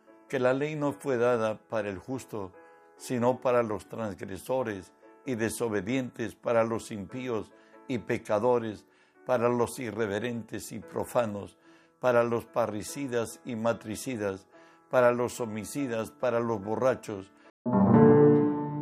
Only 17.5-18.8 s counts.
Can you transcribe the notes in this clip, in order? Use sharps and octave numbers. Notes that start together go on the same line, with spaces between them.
B2
G2
G3
A#2
D3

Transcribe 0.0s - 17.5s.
que la ley no fue dada para el justo, sino para los transgresores y desobedientes, para los impíos y pecadores, para los irreverentes y profanos, para los parricidas y matricidas, para los homicidas, para los borrachos,